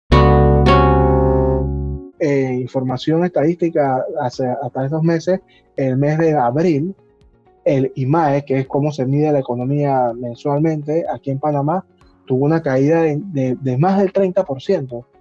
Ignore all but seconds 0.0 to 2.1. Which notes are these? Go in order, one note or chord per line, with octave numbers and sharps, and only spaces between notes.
C#2 D3 B3 F#4
C3 C#4 F#4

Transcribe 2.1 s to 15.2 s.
eh, información estadística hace hasta estos meses, el mes de abril, el IMAE, que es cómo se mide la economía mensualmente aquí en Panamá, tuvo una caída de, más del 30%,